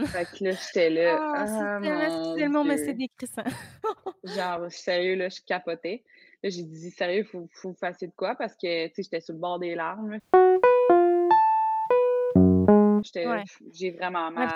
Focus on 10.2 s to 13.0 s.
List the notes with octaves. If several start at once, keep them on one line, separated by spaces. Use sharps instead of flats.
F#4
B4
F4
A5
B4
F#2
G#3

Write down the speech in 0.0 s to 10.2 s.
Fait que là, j'étais là. Ah, c'est le mot, mais c'est décrissant. Genre, sérieux, là, je capotais. Là, j'ai dit, sérieux, il faut, faut faire de quoi parce que, tu sais, j'étais sur le bord des larmes.